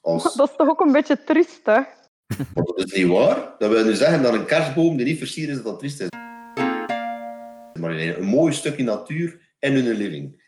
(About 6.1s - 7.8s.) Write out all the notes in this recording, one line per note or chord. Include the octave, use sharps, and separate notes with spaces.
A#3
A#3 C4 D#4 F4 G#4 A4
A#3 D5 F5